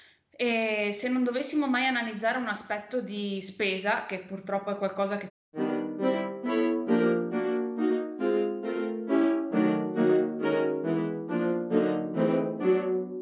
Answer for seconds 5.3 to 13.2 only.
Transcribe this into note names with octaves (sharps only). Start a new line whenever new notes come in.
D#3 G3 B3 D4
G3 C4 E4
B3 E4 A4 C#5
F3 A#3 D4 G4 A#4
A#3 D4 F#4
A#3 D#4 F#4
G#3 C4 F4 G#4
A3 C4 F4 A#4
C#4 E4 G4
D#3 F#3 A3 D4 F#4
D#3 F#3 A#3 D#4 F#4
D#3 G#3 C#4 F#4 A#4
E3 G#3 B3
F3 A#3 D4 F4
D3 F#3 A#3 D#4
E3 A3 C4 D#4 G#4
F#3 B3 D4